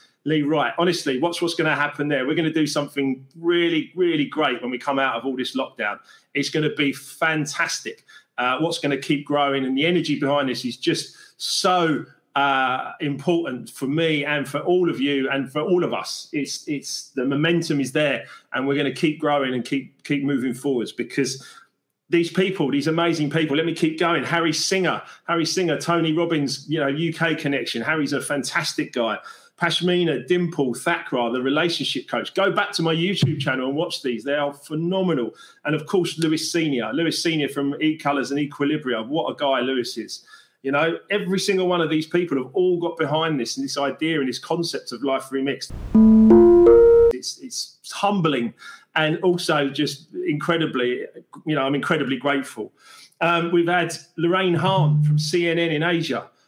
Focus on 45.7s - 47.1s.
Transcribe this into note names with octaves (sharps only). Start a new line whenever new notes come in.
A3
F4
A#4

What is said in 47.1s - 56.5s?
It's it's humbling and also just incredibly, you know, I'm incredibly grateful. Um, we've had Lorraine Hahn from CNN in Asia.